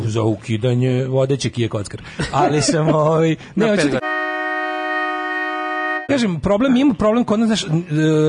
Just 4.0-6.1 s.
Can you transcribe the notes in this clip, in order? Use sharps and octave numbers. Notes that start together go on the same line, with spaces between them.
D#4 F#4 D#5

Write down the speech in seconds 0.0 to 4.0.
za ukidanje vodeće kije kockar. Ali sam ovaj ne ti godina.